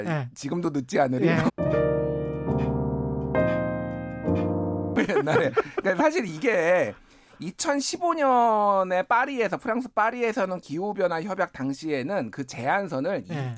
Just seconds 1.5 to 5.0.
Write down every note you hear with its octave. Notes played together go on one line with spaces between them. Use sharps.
D2 C3 F3 C4 D#4 D5
D#5
A#4 D5
D2 C3 G3 A#3
A#2 F3 C4 D#4 C5 D#5
G2 F3 A#3 D#4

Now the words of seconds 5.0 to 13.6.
옛날에. 그러니까 사실 이게 2015년에 파리에서 프랑스 파리에서는 기후 변화 협약 당시에는 그 제한선을 네.